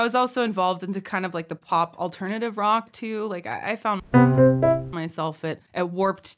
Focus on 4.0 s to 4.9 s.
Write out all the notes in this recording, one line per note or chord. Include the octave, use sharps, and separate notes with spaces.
C3 B3
C4
E4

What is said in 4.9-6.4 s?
myself at at Warped